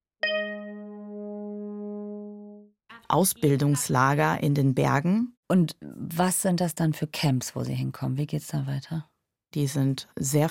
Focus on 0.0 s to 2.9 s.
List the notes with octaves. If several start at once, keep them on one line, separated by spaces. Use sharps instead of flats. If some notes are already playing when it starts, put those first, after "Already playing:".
G#3 D#5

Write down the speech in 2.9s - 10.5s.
Ausbildungslager in den Bergen. Und was sind das dann für Camps, wo sie hinkommen? Wie geht's da weiter? Die sind sehr